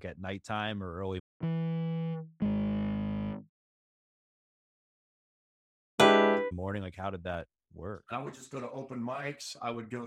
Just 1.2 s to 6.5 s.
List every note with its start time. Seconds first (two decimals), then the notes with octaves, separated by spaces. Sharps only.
1.43 E3
2.42 G#1 G#3
6.00 G#3 D4 E4 G4 B4